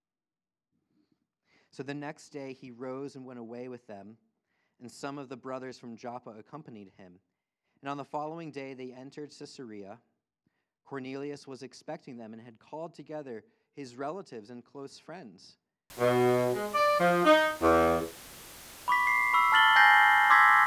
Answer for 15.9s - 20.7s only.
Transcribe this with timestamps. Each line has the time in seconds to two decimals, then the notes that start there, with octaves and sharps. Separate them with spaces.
15.99 B2
16.53 G#3
16.74 D5
17.00 F3
17.25 D#4
17.61 E2
18.88 B5 C#6 D6 B6
19.07 C7
19.34 B5 C#6 E6
19.52 A5 F6 A6 F#7 G7
19.76 G#5 G6 A6 A#6 C7
20.30 C6 D6 E6 G#6 A#6 B6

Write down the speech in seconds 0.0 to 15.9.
So the next day he rose and went away with them, and some of the brothers from Joppa accompanied him. And on the following day they entered Caesarea. Cornelius was expecting them and had called together his relatives and close friends.